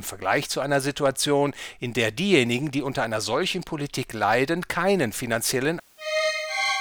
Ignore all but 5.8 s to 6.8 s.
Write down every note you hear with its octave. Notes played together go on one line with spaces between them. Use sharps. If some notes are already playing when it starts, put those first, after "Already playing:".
D#5 C7
G5 C#6 C7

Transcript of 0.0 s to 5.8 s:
Vergleich zu einer Situation, in der diejenigen, die unter einer solchen Politik leiden, keinen finanziellen